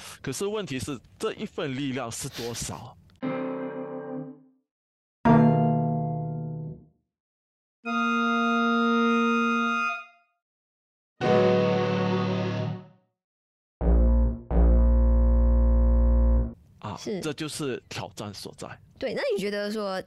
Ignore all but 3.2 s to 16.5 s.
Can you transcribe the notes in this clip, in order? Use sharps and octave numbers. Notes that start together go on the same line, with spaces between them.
D3 C4
D#2 B2 A3 A#3 F5
A#3 F5 D#6
A2 D3 F#3 G#3 B3 F#4 D#5
A#1
A#1